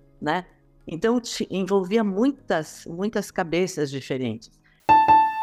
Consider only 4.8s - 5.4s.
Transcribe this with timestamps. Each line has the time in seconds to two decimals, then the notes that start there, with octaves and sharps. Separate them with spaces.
4.89 A5
5.08 A5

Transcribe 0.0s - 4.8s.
né? Então, envolvia muitas, muitas cabeças diferentes.